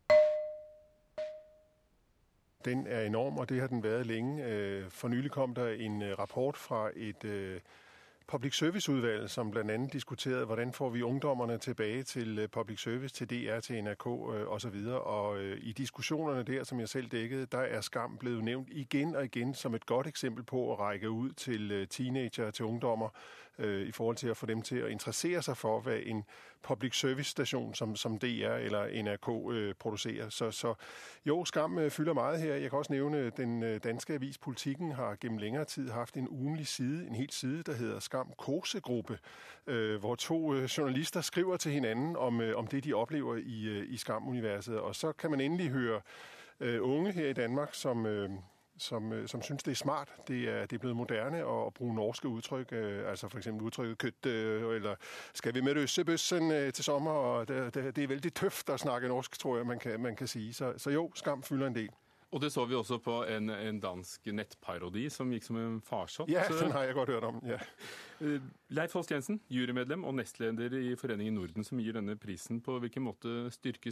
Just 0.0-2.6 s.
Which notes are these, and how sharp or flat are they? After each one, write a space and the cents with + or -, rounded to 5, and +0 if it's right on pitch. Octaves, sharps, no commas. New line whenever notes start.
D#5 -35
D#5 -15